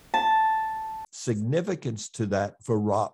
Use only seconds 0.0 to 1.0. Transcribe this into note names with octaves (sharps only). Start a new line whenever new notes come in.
A5